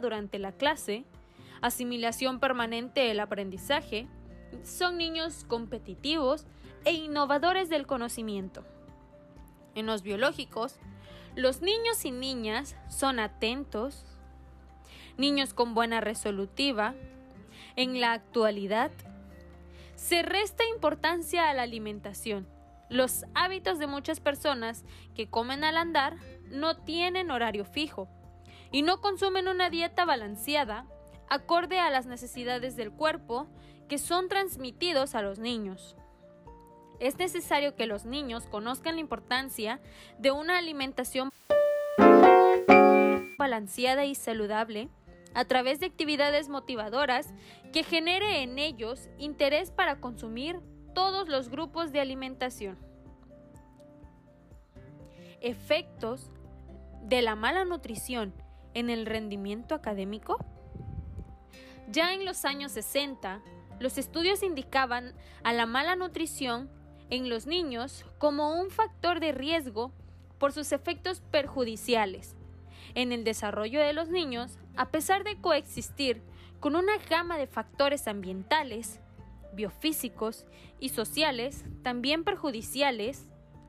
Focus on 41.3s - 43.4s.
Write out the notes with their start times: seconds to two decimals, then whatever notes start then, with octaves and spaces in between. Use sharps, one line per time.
41.50 D5
41.98 G#3 C4 D4 F4 A4
42.23 F#4 A#4 C5
42.68 G#3 C#4 F#4 D#6 D7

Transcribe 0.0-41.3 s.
durante la clase, asimilación permanente del aprendizaje, son niños competitivos e innovadores del conocimiento. En los biológicos, los niños y niñas son atentos, niños con buena resolutiva. En la actualidad, se resta importancia a la alimentación. Los hábitos de muchas personas que comen al andar no tienen horario fijo y no consumen una dieta balanceada acorde a las necesidades del cuerpo que son transmitidos a los niños. Es necesario que los niños conozcan la importancia de una alimentación